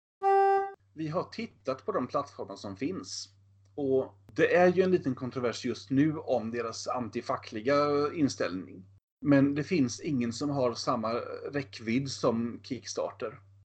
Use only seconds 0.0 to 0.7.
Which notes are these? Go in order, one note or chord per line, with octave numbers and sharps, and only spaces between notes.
G4